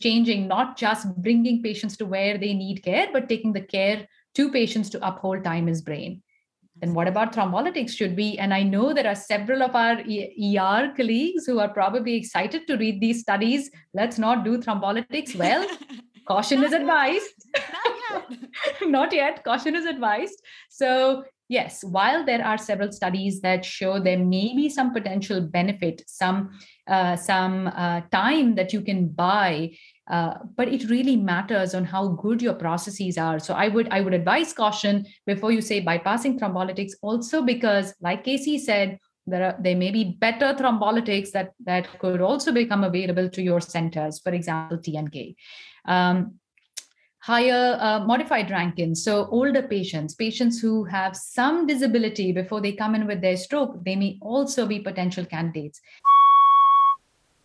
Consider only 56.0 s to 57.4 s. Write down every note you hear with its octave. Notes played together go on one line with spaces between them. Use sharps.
C#6